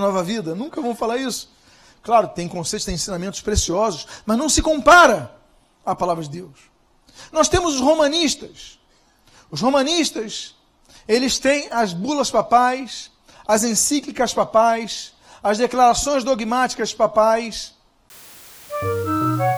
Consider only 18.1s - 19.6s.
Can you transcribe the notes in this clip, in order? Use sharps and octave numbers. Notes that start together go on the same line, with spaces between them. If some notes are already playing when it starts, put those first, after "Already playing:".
D5
G2 A#4
D#4 E6
B2
C#5 F#5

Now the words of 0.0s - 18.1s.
da Nova Vida. Nunca vamos falar isso. Claro, tem conceitos, tem ensinamentos preciosos, mas não se compara à palavra de Deus. Nós temos os romanistas. Os romanistas, eles têm as bulas papais, as encíclicas papais, as declarações dogmáticas papais.